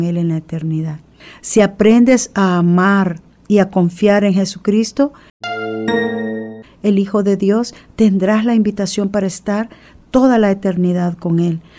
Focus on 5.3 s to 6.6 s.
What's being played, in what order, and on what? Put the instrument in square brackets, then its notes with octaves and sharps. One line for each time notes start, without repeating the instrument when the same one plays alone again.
[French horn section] A2 [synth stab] F5
[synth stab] A#3 A#6